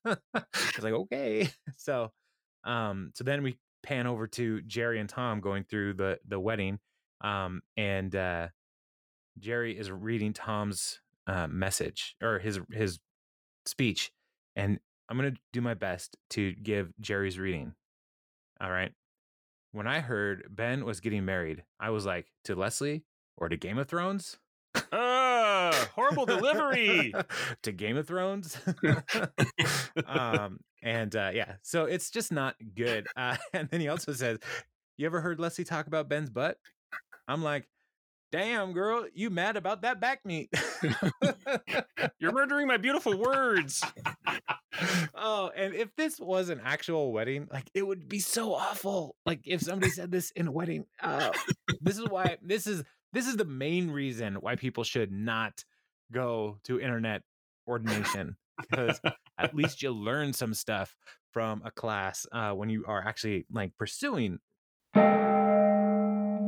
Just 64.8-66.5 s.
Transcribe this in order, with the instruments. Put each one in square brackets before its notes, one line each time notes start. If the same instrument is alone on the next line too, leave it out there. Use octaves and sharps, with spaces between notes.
[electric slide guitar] G#3 A4 D#5 F5 G5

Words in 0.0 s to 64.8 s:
It's like, okay. So, um, so then we pan over to Jerry and Tom going through the the wedding, um, and uh, Jerry is reading Tom's uh, message or his his speech, and I'm gonna do my best to give Jerry's reading. All right. When I heard Ben was getting married, I was like, to Leslie or to Game of Thrones? Ah, horrible delivery. to Game of Thrones. um, and uh, yeah, so it's just not good. Uh, and then he also says, You ever heard Leslie talk about Ben's butt? I'm like, Damn, girl, you mad about that back meat? You're murdering my beautiful words. oh, and if this was an actual wedding, like it would be so awful. Like if somebody said this in a wedding, uh, this is why this is this is the main reason why people should not go to internet ordination because at least you learn some stuff from a class uh, when you are actually like pursuing